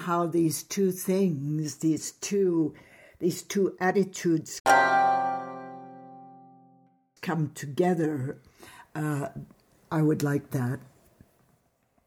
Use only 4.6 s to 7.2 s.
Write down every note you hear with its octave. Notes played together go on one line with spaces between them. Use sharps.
C3 F3 F#3 G4